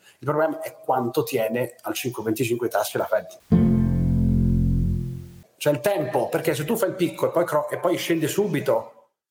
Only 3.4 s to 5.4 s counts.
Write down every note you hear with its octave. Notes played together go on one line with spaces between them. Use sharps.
F1 F3 A3